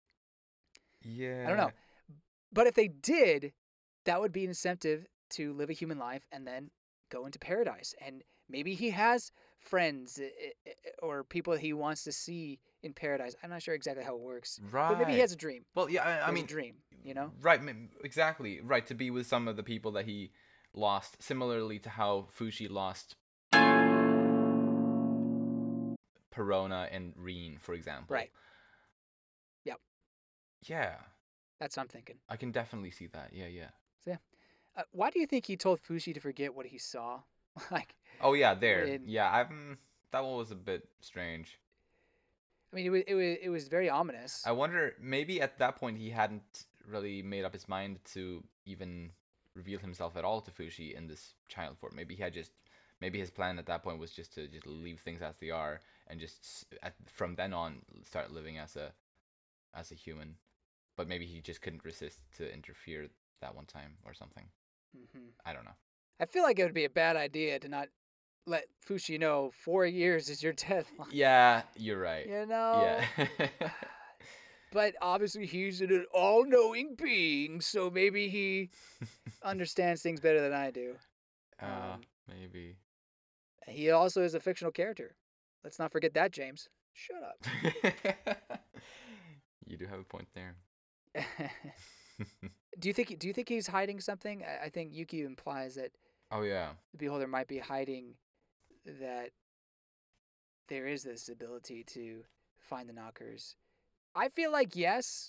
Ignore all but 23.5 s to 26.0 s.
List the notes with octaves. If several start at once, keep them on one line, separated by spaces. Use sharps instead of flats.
A#2 E3 A3 C#4 F4 G#5